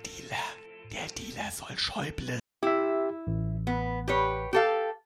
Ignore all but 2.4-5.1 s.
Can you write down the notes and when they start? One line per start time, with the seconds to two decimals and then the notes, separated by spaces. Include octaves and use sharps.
2.63 E4 G4 E5
3.27 A1
3.67 B3
4.08 G4 B4 C#5
4.53 G4 A4 F5